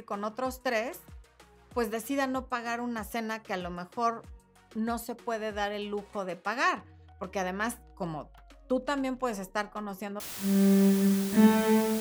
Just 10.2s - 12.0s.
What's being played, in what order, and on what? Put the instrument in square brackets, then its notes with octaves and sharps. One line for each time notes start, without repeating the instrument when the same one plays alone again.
[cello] G3
A3